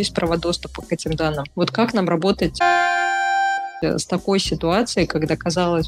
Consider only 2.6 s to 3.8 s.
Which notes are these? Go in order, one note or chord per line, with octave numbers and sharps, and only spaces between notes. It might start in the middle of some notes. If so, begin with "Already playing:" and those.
Already playing: F4 G5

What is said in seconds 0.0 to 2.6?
есть право доступа к этим данным. Вот как нам работать